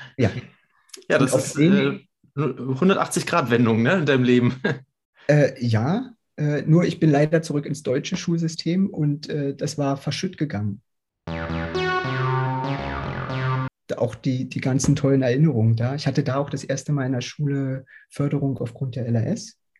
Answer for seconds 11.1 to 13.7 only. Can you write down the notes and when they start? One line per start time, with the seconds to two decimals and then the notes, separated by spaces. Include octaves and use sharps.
11.27 E2
11.49 E2
11.75 F#4
12.04 C3
12.64 C#3
12.78 C#2
13.03 F1
13.29 C3